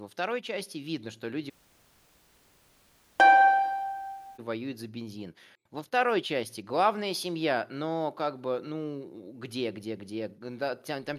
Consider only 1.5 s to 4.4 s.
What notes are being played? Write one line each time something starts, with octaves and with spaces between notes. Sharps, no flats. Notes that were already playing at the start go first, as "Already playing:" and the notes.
G5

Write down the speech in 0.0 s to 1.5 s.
Во второй части видно, что люди